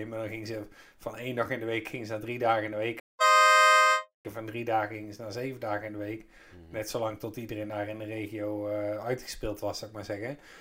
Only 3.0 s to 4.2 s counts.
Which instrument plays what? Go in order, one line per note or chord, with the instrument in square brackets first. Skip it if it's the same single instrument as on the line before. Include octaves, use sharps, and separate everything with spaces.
[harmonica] C5 D#5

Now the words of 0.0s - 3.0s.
En dan gingen ze van één dag in de week gingen ze naar drie dagen in de week.